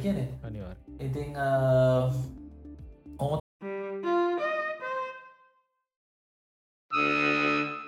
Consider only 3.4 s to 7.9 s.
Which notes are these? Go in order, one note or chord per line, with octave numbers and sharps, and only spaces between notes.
G3
F4
D#5
C5
D3 D#6 E6